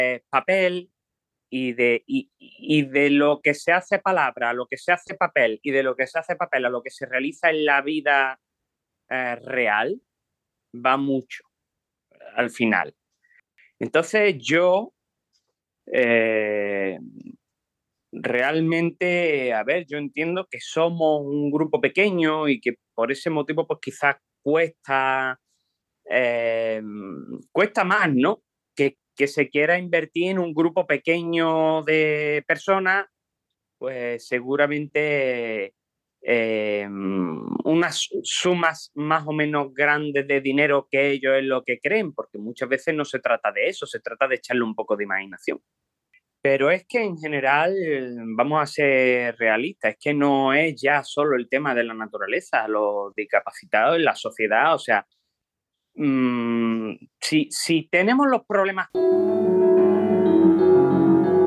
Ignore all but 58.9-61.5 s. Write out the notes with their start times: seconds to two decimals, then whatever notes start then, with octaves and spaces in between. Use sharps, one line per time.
58.95 E4 F#4
59.12 G#2
59.28 A3
59.45 F#3
59.61 E4
59.77 G#2
59.93 A3
60.09 F#3
60.26 F#2 E4
60.42 F#2
60.58 E3 F#4
60.75 C#3
60.90 F#2 E4
61.07 F#2
61.23 E3 F#4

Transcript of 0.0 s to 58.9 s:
es papel, y de, y, de lo que se hace palabra a lo que se hace papel, y de lo que se hace papel a lo que se realiza en la vida eh, real, va mucho al final. Entonces yo eh, realmente, a ver, yo entiendo que somos un grupo pequeño y que por ese motivo pues quizás cuesta, eh, cuesta más, ¿no? Que, que se quiera invertir en un grupo pequeño de personas, pues seguramente eh, unas sumas más o menos grandes de dinero que ellos es lo que creen, porque muchas veces no se trata de eso, se trata de echarle un poco de imaginación. Pero es que en general, vamos a ser realistas, es que no es ya solo el tema de la naturaleza, los discapacitados en la sociedad, o sea, mm, si, si tenemos los problemas